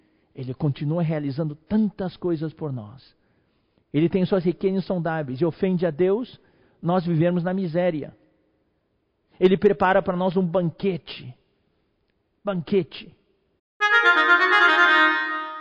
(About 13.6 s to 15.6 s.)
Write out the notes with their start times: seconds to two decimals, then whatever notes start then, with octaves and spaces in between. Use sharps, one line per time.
13.81 G#4
13.92 A#4
14.05 F4
14.16 D#4
14.28 F4
14.39 F#4
14.51 G#4
14.60 F4
14.68 D#4
14.77 F4
14.86 D#4